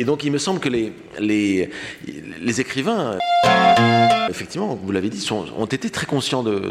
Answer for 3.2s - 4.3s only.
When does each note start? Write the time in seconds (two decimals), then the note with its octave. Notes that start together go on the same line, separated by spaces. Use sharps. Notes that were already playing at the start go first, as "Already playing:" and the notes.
Already playing: F5
3.43 F#3 A3 C4
3.76 A#2
4.10 A3